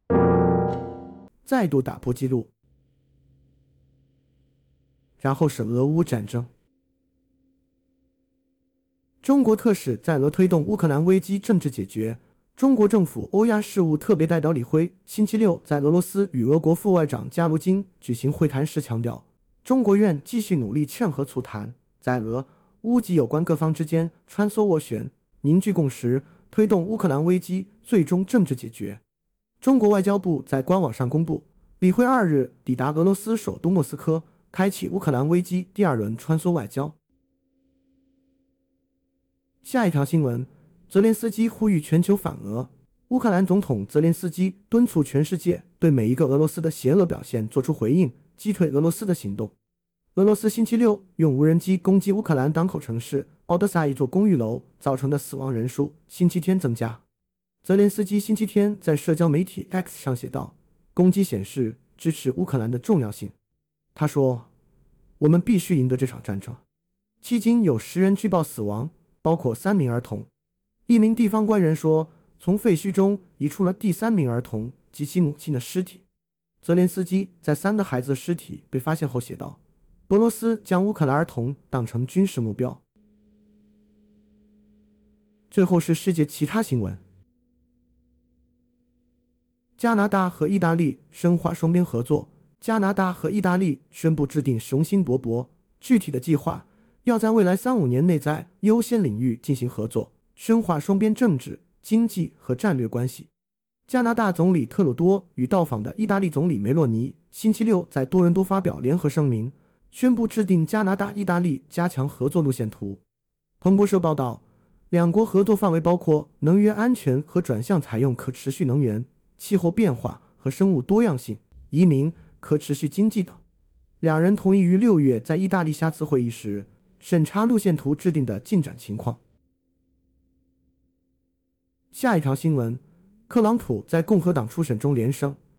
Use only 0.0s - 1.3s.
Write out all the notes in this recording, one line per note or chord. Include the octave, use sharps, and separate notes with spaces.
F2 B2 G3 A#3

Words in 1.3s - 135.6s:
再度打破纪录。然后是俄乌战争。中国特使在俄推动乌克兰危机政治解决。中国政府欧亚事务特别代表李辉星期六在俄罗斯与俄国副外长加卢金举行会谈时强调，中国愿继续努力劝和促谈，在俄乌及有关各方之间穿梭斡旋，凝聚共识，推动乌克兰危机最终政治解决。中国外交部在官网上公布，李辉二日抵达俄罗斯首都莫斯科，开启乌克兰危机第二轮穿梭外交。下一条新闻。泽连斯基呼吁全球反俄。乌克兰总统泽连斯基敦促全世界对每一个俄罗斯的邪恶表现做出回应，击退俄罗斯的行动。俄罗斯星期六用无人机攻击乌克兰港口城市奥德萨一座公寓楼，造成的死亡人数星期天增加。泽连斯基星期天在社交媒体 X 上写道：“攻击显示支持乌克兰的重要性。”他说：“我们必须赢得这场战争。”迄今有十人据报死亡，包括三名儿童。一名地方官员说：“从废墟中移出了第三名儿童及其母亲的尸体。”泽连斯基在三个孩子的尸体被发现后写道：“俄罗斯将乌克兰儿童当成军事目标。”最后是世界其他新闻：加拿大和意大利深化双边合作。加拿大和意大利宣布制定雄心勃勃、具体的计划，要在未来三五年内在优先领域进行合作。深化双边政治、经济和战略关系。加拿大总理特鲁多与到访的意大利总理梅洛尼星期六在多伦多发表联合声明，宣布制定加拿大、意大利加强合作路线图。彭博社报道，两国合作范围包括能源安全和转向采用可持续能源、气候变化和生物多样性、移民、可持续经济等。两人同意于六月在意大利下次会议时审查路线图制定的进展情况。下一条新闻：特朗普在共和党初选中连胜。